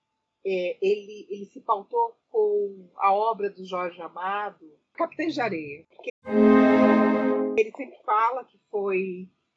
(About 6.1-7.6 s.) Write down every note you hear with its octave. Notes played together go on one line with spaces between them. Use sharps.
A3 C4 D#4 G#4 C5